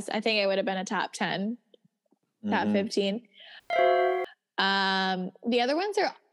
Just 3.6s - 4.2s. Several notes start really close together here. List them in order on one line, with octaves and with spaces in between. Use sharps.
F5 E5 C5 F#4